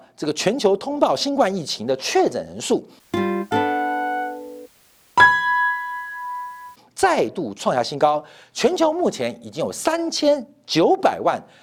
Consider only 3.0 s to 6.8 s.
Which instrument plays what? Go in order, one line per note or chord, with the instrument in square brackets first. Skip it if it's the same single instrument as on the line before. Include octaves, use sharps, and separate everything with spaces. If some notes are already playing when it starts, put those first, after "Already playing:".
[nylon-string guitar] G3 F4
[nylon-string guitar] B3 D4 A4 [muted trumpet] F#5
[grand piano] B5 G#6